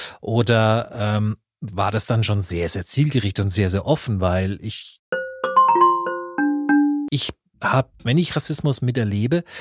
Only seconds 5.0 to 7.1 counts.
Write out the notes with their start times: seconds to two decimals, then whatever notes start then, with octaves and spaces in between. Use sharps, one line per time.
5.12 C5
5.44 C5 D6
5.56 C6
5.68 A#5
5.75 F4
5.81 C6
6.06 C5
6.38 D4
6.69 D4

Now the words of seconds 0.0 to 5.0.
Oder ähm, war das dann schon sehr, sehr zielgerichtet und sehr, sehr offen, weil ich,